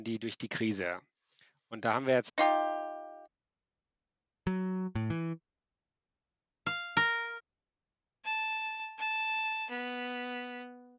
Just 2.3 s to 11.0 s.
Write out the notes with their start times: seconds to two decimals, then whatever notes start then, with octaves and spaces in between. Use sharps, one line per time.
2.38 D#4 F4 G4
4.47 F#3
4.95 A2
5.10 E3
6.66 F5
6.97 A#4
8.24 A5
8.98 A5
9.70 B3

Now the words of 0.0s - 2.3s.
die durch die Krise. Und da haben wir jetzt